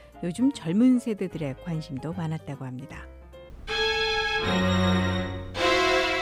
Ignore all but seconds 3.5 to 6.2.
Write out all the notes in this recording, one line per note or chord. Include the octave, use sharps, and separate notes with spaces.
A4 G#5
F#2 F3 F#3 A#6
E4 F#4 C5 E5 F5